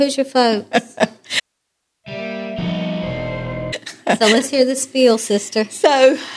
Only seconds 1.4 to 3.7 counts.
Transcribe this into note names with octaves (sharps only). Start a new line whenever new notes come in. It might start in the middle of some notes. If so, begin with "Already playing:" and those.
G3 A#3 E5
F3 G3 B3 D#4 F#4
E1 C5